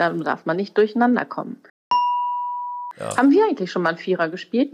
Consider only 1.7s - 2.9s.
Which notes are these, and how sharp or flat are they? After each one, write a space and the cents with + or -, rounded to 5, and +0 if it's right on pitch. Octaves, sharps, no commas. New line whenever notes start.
B5 -20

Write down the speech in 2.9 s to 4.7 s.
Haben wir eigentlich schon mal einen Vierer gespielt?